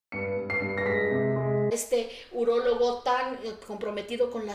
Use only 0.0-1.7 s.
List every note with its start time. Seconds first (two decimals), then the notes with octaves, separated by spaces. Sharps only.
0.12 G2 C#7
0.38 G2
0.50 C7
0.62 G2
0.78 A#6
0.86 G#3 B6
1.11 C3
1.36 G#3